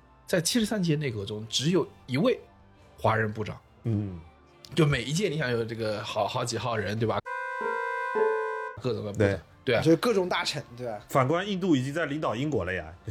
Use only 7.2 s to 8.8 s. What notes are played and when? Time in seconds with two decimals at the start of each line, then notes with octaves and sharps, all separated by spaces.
7.26 B4 C5
7.61 A#4
8.15 A4 C#5